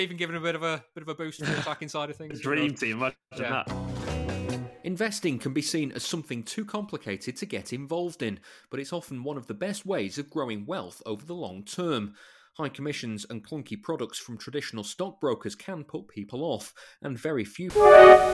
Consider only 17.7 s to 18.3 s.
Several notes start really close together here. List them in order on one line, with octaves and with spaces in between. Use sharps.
G#4 D5 F#4 F#5 D#5